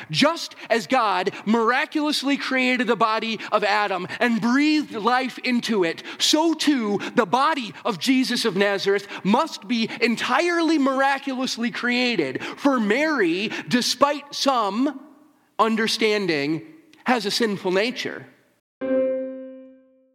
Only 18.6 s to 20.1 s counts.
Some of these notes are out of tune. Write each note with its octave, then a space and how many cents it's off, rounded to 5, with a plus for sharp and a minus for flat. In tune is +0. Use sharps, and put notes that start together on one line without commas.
C4 +0